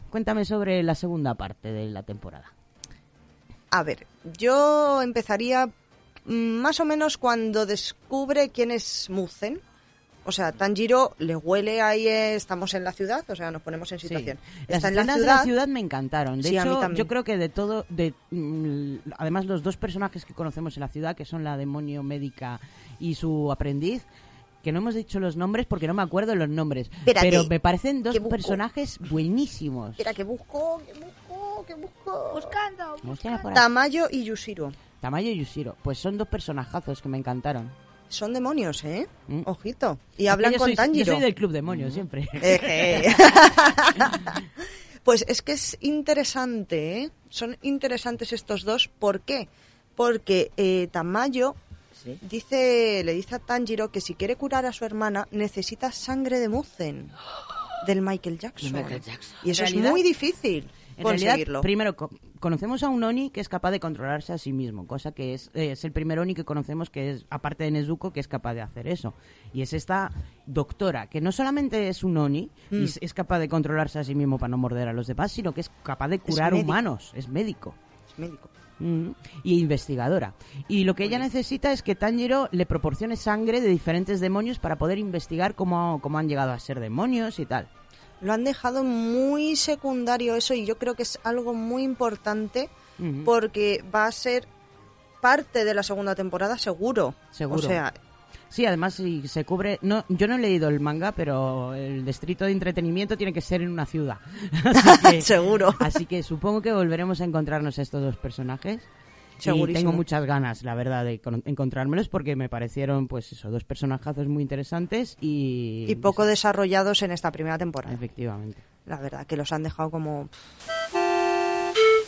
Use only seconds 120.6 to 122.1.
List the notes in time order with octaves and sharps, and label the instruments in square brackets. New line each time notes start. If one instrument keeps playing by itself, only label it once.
[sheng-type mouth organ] E5 G6
F4 G4 A5
[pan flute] A4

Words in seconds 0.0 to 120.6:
Cuéntame sobre la segunda parte de la temporada. A ver, yo empezaría mm, más o menos cuando descubre quién es Muzen. O sea, Tanjiro le huele ahí, eh, estamos en la ciudad, o sea, nos ponemos en situación. Sí. Las Está en la ciudad, de la ciudad me encantaron. De Sí, a mí hecho, yo creo que de todo, de mm, además los dos personajes que conocemos en la ciudad, que son la demonio médica y su aprendiz, que no hemos dicho los nombres porque no me acuerdo los nombres, Espérate, pero me parecen dos personajes buenísimos. Espera, que busco, que busco, que busco. Buscando. Tamayo y Yushiro. Tamayo y Yushiro, pues son dos personajazos que me encantaron. Son demonios, ¿eh? Mm. Ojito. Y Es hablan con soy- Tanjiro. Yo soy del club demonio siempre. Eh, eh. pues es que es interesante, ¿eh? Son interesantes estos dos. ¿Por qué? Porque eh, Tamayo dice, le dice a Tanjiro que si quiere curar a su hermana necesita sangre de Muzen del Michael Jackson. De Michael Jackson. Y eso es muy difícil En realidad, primero, co- conocemos a un Oni que es capaz de controlarse a sí mismo, cosa que es, eh, es el primer Oni que conocemos que es, aparte de Nezuko, que es capaz de hacer eso. Y es esta doctora, que no solamente es un Oni y Mm. es, es capaz de controlarse a sí mismo para no morder a los demás, sino que es capaz de curar humanos, es médico. Es médico. Mm, y investigadora. Y lo que ella necesita es que Tanjiro le proporcione sangre de diferentes demonios para poder investigar cómo, cómo han llegado a ser demonios y tal. Lo han dejado muy secundario eso y yo creo que es algo muy importante porque va a ser parte de la segunda temporada seguro. Seguro. O sea, Sí, además si se cubre, no, yo no he leído el manga, pero el distrito de entretenimiento tiene que ser en una ciudad. Así que, Seguro. Así que supongo que volveremos a encontrarnos a estos dos personajes. Y tengo muchas ganas, la verdad, de con- encontrármelos porque me parecieron, pues eso, dos personajazos muy interesantes y... y poco desarrollados en esta primera temporada. Efectivamente. La verdad, que los han dejado como